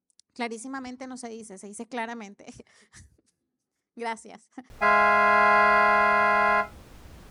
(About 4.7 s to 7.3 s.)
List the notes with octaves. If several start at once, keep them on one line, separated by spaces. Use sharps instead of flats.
G#3 E5 F5 G#5